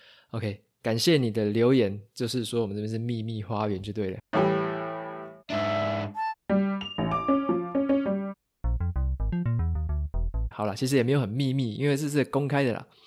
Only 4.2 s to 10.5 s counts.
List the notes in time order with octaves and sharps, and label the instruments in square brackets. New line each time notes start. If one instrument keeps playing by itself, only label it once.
[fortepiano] A2 E3 G3
[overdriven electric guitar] G#2 D4 [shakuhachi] E5
[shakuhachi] A5
[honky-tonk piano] G3
F7
A1
D6
C#4
F3
C#4
C#4
G3
[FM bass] A#1
F2
C2
G#1
F3
A#2
E2
D#2
D2
E1
A1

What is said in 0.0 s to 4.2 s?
OK，感谢你的留言，就是说我们这边是秘密花园就对了。